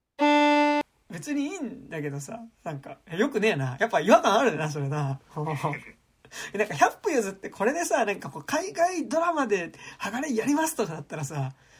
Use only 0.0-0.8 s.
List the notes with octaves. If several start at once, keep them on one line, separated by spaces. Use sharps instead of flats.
D4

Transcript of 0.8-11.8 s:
別にいいんだけどさ、なんか、よくねえな。やっぱ違和感あるな、それな。えなんか100歩譲ってこれでさ、なんかこう海外ドラマで鋼やりますとかだったらさ、